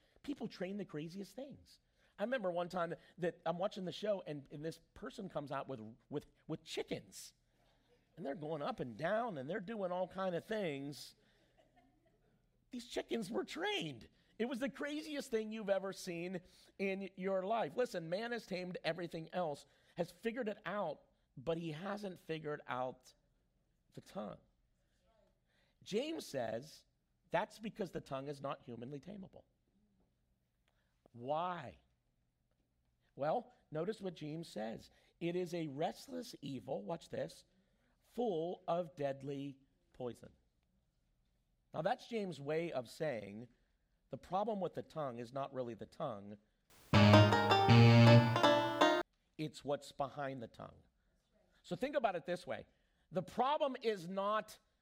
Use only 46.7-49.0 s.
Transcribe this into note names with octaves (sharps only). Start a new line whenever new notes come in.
G#2 D4 E4
D#4 F4
G#4 A#4
G4 A4
A#2
D4 E4
F4
D4 E4
D#4 F4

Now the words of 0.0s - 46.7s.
people train the craziest things. I remember one time that I'm watching the show and, and this person comes out with, with, with chickens. And they're going up and down and they're doing all kind of things. These chickens were trained. It was the craziest thing you've ever seen in your life. Listen, man has tamed everything else, has figured it out, but he hasn't figured out the tongue. James says that's because the tongue is not humanly tameable. Why? Well, notice what James says it is a restless evil, watch this, full of deadly poison. Now, that's James' way of saying the problem with the tongue is not really the tongue,